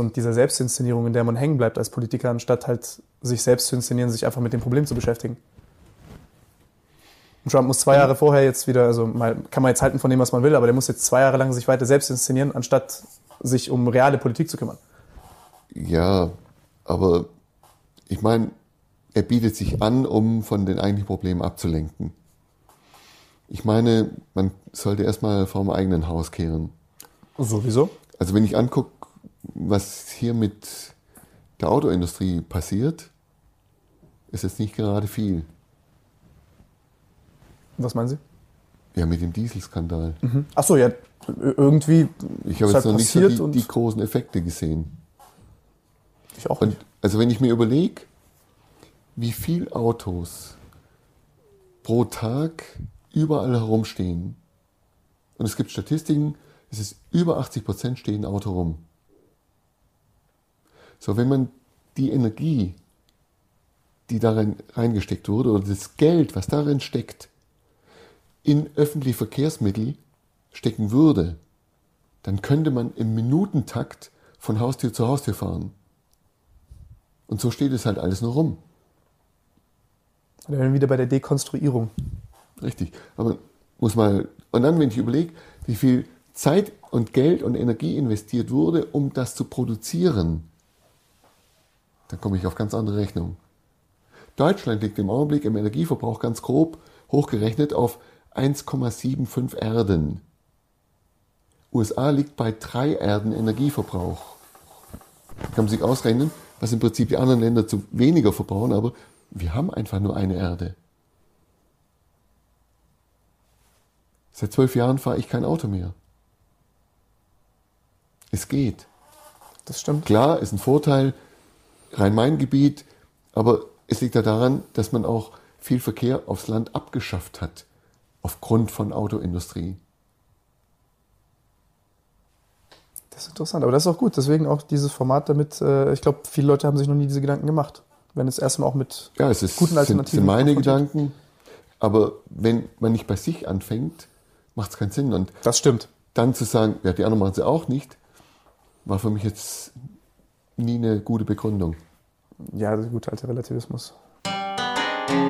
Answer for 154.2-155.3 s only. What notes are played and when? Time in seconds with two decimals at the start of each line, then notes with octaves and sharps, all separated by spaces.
154.25 G3
154.58 B3
154.76 C4 D4 D#4 G#4 D5 A#5
155.08 C#3 F3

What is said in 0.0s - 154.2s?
und dieser Selbstinszenierung, in der man hängen bleibt als Politiker, anstatt halt sich selbst zu inszenieren, sich einfach mit dem Problem zu beschäftigen. Und Trump muss zwei Jahre vorher jetzt wieder, also mal, kann man jetzt halten von dem, was man will, aber der muss jetzt zwei Jahre lang sich weiter selbst inszenieren, anstatt sich um reale Politik zu kümmern. Ja, aber ich meine, er bietet sich an, um von den eigentlichen Problemen abzulenken. Ich meine, man sollte erstmal vor dem eigenen Haus kehren. Sowieso? Also wenn ich angucke, was hier mit der Autoindustrie passiert, ist jetzt nicht gerade viel. Was meinen Sie? Ja, mit dem Dieselskandal. Mhm. Achso, ja, irgendwie. Ich habe jetzt halt noch nicht so die, die, großen Effekte gesehen. Ich auch nicht. Und also wenn ich mir überlege, wie viele Autos pro Tag überall herumstehen, und es gibt Statistiken, es ist über 80 Prozent stehen Auto rum. So, wenn man die Energie, die darin reingesteckt wurde, oder das Geld, was darin steckt, in öffentliche Verkehrsmittel stecken würde, dann könnte man im Minutentakt von Haustür zu Haustür fahren. Und so steht es halt alles nur rum. Dann wären wir wieder bei der Dekonstruierung. Richtig. Aber muss mal, und dann, wenn ich überlege, wie viel Zeit und Geld und Energie investiert wurde, um das zu produzieren, dann komme ich auf ganz andere Rechnungen. Deutschland liegt im Augenblick im Energieverbrauch ganz grob hochgerechnet auf 1,75 Erden. USA liegt bei 3 Erden Energieverbrauch. Da kann man sich ausrechnen, was im Prinzip die anderen Länder zu weniger verbrauchen, aber wir haben einfach nur eine Erde. Seit zwölf Jahren fahre ich kein Auto mehr. Es geht. Das stimmt. Klar, ist ein Vorteil, Rhein-Main-Gebiet, aber es liegt ja daran, dass man auch viel Verkehr aufs Land abgeschafft hat, aufgrund von Autoindustrie. Das ist interessant, aber das ist auch gut. Deswegen auch dieses Format damit, äh, ich glaube, viele Leute haben sich noch nie diese Gedanken gemacht. Wenn es erstmal auch mit ja, es ist, guten Alternativen sind, sind meine Gedanken, aber wenn man nicht bei sich anfängt, macht es keinen Sinn. Und das stimmt. Dann zu sagen, ja, die anderen machen sie auch nicht, war für mich jetzt nie eine gute Begründung. Ja, das ist gut, alter Relativismus.